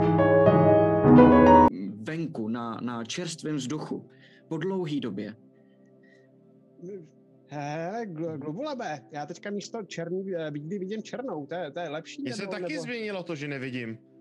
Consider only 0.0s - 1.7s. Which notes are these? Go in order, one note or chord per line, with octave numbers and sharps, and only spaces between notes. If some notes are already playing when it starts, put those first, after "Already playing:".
Already playing: G#2 E3 G#3
C#5
G#2 E3 G#3 D#5
E2 D#3 G#3 B3
B4
C#5
A#5